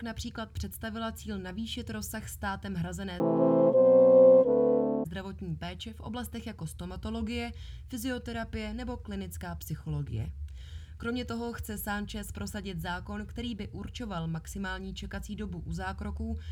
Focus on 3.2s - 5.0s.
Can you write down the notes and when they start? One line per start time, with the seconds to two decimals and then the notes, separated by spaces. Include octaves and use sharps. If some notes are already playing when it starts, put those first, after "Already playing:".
Already playing: C3 E3 A3 C4
3.37 C5
3.73 B2 F#3 C4 C5
4.44 D2 D3 A3 C4 B4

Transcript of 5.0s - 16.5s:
zdravotní péče v oblastech jako stomatologie, fyzioterapie nebo klinická psychologie. Kromě toho chce Sánchez prosadit zákon, který by určoval maximální čekací dobu u zákroků,